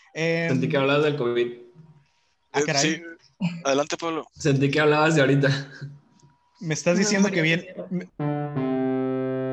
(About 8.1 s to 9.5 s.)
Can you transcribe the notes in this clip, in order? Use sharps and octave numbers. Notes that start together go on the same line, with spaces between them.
D3
C3